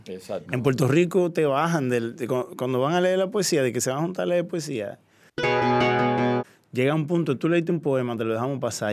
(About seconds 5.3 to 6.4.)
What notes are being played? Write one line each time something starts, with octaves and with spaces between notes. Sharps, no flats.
B4
B2 G#4 C#5
B2
G#3 C#5 F#5
B3
B2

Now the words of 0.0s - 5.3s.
Exacto. En Puerto Rico te bajan del, de cu- cuando van a leer la poesía, de que se van a juntar a leer poesía,